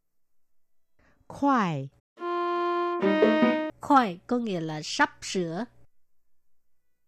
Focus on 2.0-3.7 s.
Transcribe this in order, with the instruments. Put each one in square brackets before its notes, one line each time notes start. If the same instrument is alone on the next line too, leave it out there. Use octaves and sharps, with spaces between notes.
[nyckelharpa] F4
[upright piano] G3 [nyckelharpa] D#4
[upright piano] A3
B3